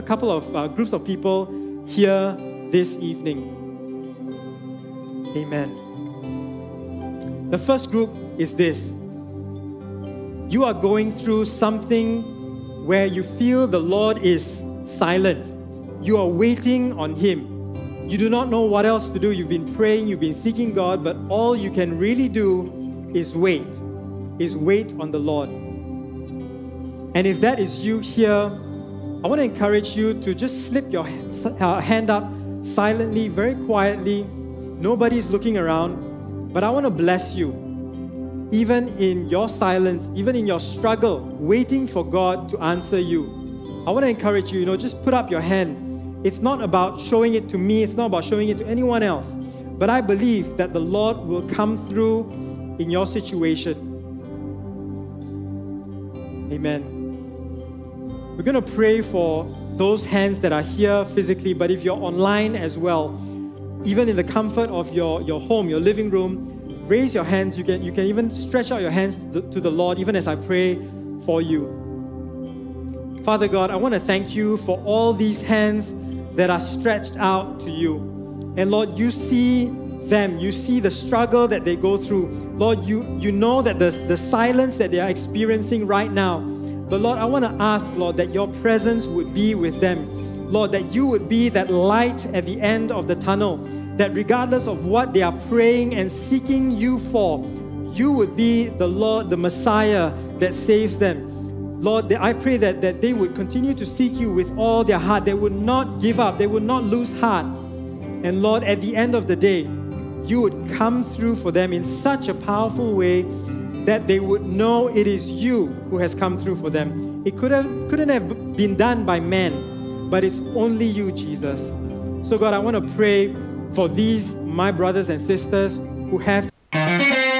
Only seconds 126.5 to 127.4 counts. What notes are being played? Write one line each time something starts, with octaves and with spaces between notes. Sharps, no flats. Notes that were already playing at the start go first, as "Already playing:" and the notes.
D#3
F3
C#4
C4